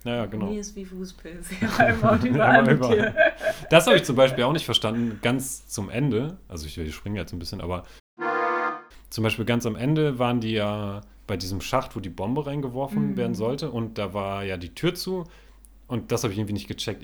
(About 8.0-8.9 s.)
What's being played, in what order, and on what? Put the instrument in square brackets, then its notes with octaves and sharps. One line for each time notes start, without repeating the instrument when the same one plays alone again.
[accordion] D#3 A#3 B3 F4